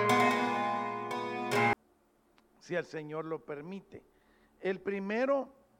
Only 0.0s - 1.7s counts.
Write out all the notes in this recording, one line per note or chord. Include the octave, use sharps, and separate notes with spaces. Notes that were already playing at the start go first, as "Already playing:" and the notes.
Already playing: A#2 G#3
B3
A#3
B3
B3
A#2 F3 G#3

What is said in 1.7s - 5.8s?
si el Señor lo permite. El primero